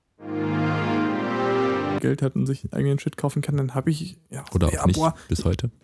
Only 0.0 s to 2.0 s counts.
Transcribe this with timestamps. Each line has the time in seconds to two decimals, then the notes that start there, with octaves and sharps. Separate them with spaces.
0.17 G#2 D#3 A#3 F4
0.91 A#2 G3 C4 G4
1.63 G2 D3 G3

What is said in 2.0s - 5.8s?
Geld hat und sich eigenen Shit kaufen kann. Dann habe ich, ja, Oder auch ja, nicht, boah, bis heute.